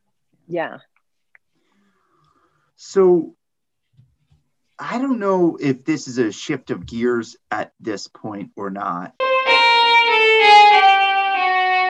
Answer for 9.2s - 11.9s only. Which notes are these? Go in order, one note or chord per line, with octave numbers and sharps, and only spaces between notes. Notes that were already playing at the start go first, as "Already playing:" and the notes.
Already playing: C5
A#4
A4
G#4
G4
F#4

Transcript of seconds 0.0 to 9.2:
Yeah. So I don't know if this is a shift of gears at this point or not,